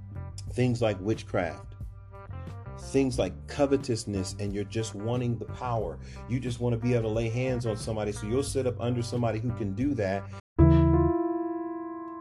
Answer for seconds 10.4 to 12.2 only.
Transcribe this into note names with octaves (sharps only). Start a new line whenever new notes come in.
D#2 C#3 E3 E4
F4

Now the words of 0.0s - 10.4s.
things like witchcraft, things like covetousness, and you're just wanting the power. You just want to be able to lay hands on somebody. So you'll sit up under somebody who can do that